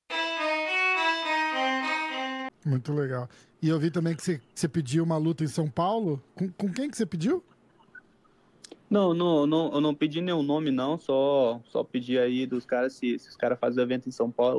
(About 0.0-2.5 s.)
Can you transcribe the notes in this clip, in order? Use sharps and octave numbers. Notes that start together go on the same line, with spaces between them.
E4
D#4
F#4
E4
D#4
C4
D#4
C4